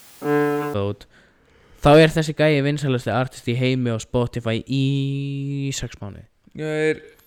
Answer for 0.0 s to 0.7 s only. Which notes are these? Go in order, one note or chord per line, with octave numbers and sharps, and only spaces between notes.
D3